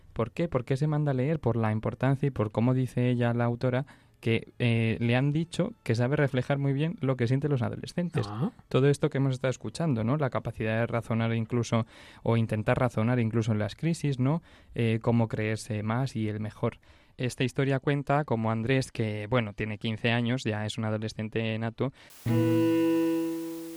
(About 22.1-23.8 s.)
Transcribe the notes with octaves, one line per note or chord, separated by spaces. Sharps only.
A#2 E3 A#3